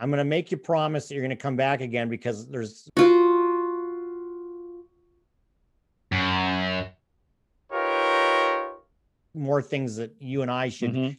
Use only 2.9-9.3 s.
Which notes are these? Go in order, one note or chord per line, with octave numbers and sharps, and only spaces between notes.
F4 F#4
F#2
D#4 F4 G4 A#4 B4 C#5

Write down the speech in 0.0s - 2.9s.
I'm going to make you promise that you're going to come back again because there's